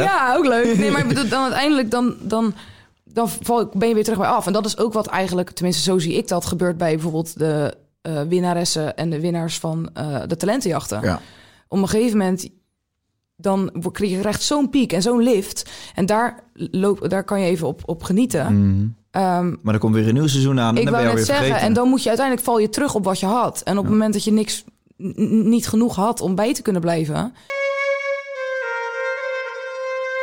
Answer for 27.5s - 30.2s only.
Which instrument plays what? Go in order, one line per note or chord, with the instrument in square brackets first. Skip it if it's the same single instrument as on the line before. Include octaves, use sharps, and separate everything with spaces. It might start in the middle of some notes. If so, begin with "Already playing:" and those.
Already playing: [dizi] C#5
C5
A#4
C5
C#5
C5
A#4
C5